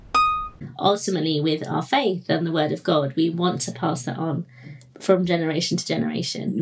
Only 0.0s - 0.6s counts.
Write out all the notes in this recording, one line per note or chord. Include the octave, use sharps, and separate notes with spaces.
D#6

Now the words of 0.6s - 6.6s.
ultimately with our faith and the Word of God. We want to pass that on from generation to generation.